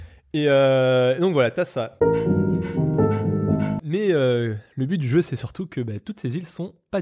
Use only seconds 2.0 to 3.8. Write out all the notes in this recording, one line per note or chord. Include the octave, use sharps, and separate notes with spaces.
A1 A#4
G2 D#3 F#3
F2
C3 D#3
G#2 A4
D#3 G3
G#1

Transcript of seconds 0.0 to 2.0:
Et euh, donc voilà, t'as ça.